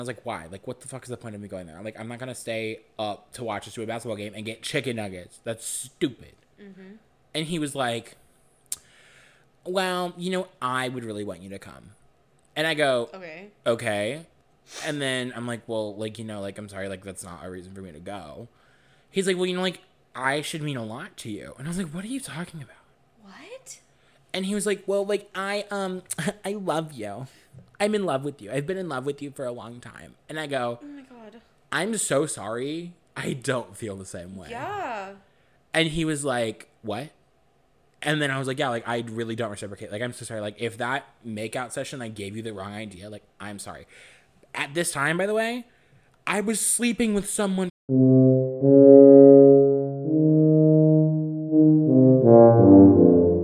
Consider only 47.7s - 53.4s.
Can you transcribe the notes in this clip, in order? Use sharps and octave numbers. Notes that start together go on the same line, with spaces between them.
C3
C#3
D#3
D#3
C3
A#2
G2
F2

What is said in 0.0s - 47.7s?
I was like, why? Like, what the fuck is the point of me going there? I'm like, I'm not gonna stay up to watch us do a basketball game and get chicken nuggets. That's stupid. And he was like, well, you know, I would really want you to come. And I go, Okay. okay. And then I'm like, well, like, you know, like, I'm sorry, like, that's not a reason for me to go. He's like, well, you know, like, I should mean a lot to you. And I was like, what are you talking about? What? And he was like, well, like, I, um, I love you. I'm in love with you. I've been in love with you for a long time. And I go, Oh my god. I'm so sorry. I don't feel the same way. Yeah. And he was like, what? And then I was like, yeah, like, I really don't reciprocate. Like, I'm so sorry. Like, if that makeout session, I gave you the wrong idea, like, I'm sorry. At this time, by the way, I was sleeping with someone